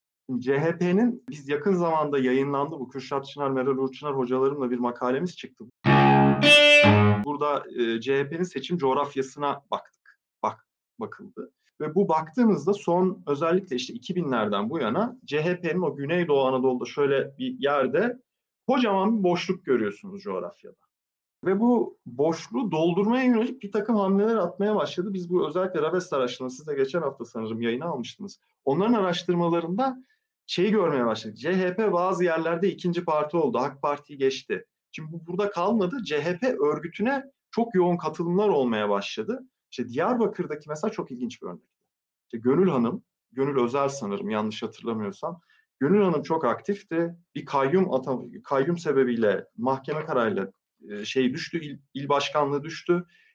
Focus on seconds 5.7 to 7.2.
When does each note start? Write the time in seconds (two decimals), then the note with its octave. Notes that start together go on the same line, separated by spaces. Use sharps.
5.86 C#2
6.43 D4
6.84 G#2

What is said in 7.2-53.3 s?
Burada e, CHP'nin seçim coğrafyasına baktık. Bak bakıldı. Ve bu baktığımızda son özellikle işte 2000'lerden bu yana CHP'nin o Güneydoğu Anadolu'da şöyle bir yerde kocaman bir boşluk görüyorsunuz coğrafyada. Ve bu boşluğu doldurmaya yönelik bir takım hamleler atmaya başladı. Biz bu özellikle Raves araştırması, siz geçen hafta sanırım yayına almıştınız. Onların araştırmalarında şeyi görmeye başladık. CHP bazı yerlerde ikinci parti oldu. AK Parti'yi geçti. Şimdi bu burada kalmadı. CHP örgütüne çok yoğun katılımlar olmaya başladı. İşte Diyarbakır'daki mesela çok ilginç bir örnek. İşte Gönül Hanım, Gönül Özel sanırım yanlış hatırlamıyorsam. Gönül Hanım çok aktifti. Bir kayyum atam kayyum sebebiyle mahkeme kararıyla şey düştü, il, il başkanlığı düştü.